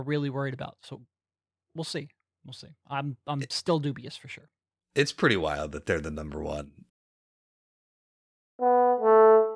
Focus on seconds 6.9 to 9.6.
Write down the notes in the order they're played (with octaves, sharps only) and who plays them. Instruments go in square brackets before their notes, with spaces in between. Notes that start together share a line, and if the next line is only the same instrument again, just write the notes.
[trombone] B3
A3